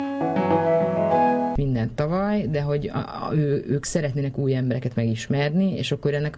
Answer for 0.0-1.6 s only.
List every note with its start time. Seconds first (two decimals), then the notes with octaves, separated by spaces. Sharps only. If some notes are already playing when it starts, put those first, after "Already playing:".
Already playing: C#4
0.21 E3 F#5
0.36 F#3 G#5
0.50 E3 G#5
0.65 E5
0.80 F#3
0.96 G#3
1.10 B3 G#5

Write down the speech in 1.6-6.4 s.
minden tavaly, de hogy a, a, ő, ők szeretnének új embereket megismerni, és akkor ennek